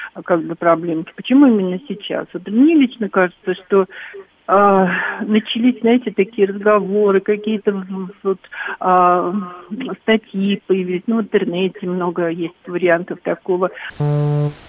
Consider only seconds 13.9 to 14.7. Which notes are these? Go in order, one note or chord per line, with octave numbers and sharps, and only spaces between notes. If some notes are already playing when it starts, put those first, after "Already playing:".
D3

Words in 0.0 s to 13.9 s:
а, как бы проблемки. Почему именно сейчас? Вот мне лично кажется, что а, начались, знаете, такие разговоры, какие-то вот, а, статьи появились, ну, в интернете много есть вариантов такого,